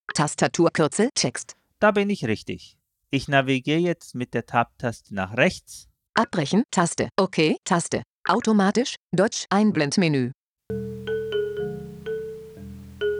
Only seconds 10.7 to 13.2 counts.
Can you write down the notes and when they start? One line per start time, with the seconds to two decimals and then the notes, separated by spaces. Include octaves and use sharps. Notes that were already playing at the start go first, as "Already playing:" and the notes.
Already playing: E2 B2 G3 A4
11.07 A4
11.32 G#4
11.57 D#2 D3 F3 G#3 G#4
12.06 A4
12.56 E2 B2 G3
13.01 G#4